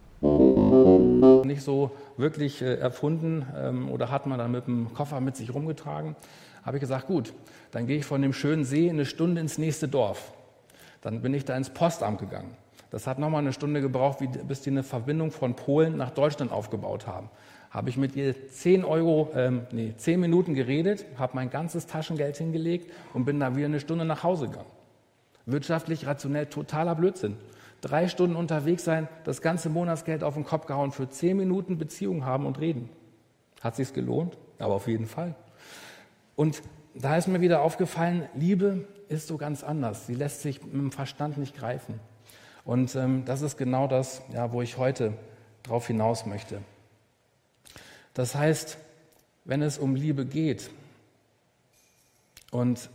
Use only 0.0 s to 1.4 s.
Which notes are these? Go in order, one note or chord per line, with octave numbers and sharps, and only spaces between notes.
D2
C2
G#1
C3
F#2
B1
C3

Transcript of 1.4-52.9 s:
nicht so wirklich äh, erfunden ähm, oder hat man dann mit dem Koffer mit sich rumgetragen. Habe ich gesagt, gut, dann gehe ich von dem schönen See eine Stunde ins nächste Dorf. Dann bin ich da ins Postamt gegangen. Das hat nochmal eine Stunde gebraucht, bis die eine Verbindung von Polen nach Deutschland aufgebaut haben. Habe ich mit ihr zehn Euro, ähm, nee, zehn Minuten geredet, habe mein ganzes Taschengeld hingelegt und bin da wieder eine Stunde nach Hause gegangen. Wirtschaftlich, rationell, totaler Blödsinn. Drei Stunden unterwegs sein, das ganze Monatsgeld auf den Kopf gehauen, für zehn Minuten Beziehung haben und reden. Hat sich's gelohnt? Aber auf jeden Fall. Und da ist mir wieder aufgefallen, Liebe ist so ganz anders. Sie lässt sich mit dem Verstand nicht greifen. Und ähm, das ist genau das, ja, wo ich heute drauf hinaus möchte. Das heißt, wenn es um Liebe geht und